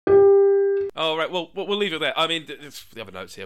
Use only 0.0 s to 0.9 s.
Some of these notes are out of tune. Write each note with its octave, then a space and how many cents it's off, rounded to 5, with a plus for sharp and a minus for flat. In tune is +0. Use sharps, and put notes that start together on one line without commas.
G4 +20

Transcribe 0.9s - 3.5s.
Oh, right. Well, we'll leave it there. I mean, the other notes here.